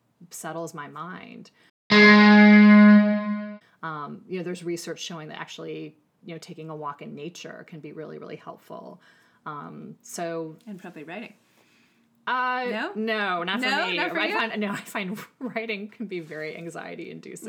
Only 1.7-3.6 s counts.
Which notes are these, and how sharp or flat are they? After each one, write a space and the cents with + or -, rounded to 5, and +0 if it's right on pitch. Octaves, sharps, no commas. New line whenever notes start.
G#3 +10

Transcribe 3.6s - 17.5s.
Um, you know, there's research showing that actually, you know, taking a walk in nature can be really, really helpful. Um, so and probably writing. Uh, no, no, not no, for me. Not for I you? find no, I find writing can be very anxiety inducing.